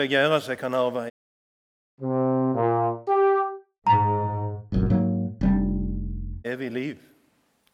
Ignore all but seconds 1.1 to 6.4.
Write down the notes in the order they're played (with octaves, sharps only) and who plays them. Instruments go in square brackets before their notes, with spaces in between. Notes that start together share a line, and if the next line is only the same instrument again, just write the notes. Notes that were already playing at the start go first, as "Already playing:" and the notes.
[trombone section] C3
A#2
G4
[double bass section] G#2 [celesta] A#5
[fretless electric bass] F1 A#1 F#2
G#2 F#3 A#3
F1 G3 D4